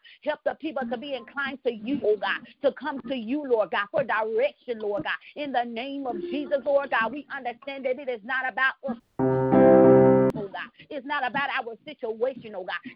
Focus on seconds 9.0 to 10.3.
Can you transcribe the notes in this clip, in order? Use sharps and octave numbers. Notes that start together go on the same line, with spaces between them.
C3
G3 C4 E4
C3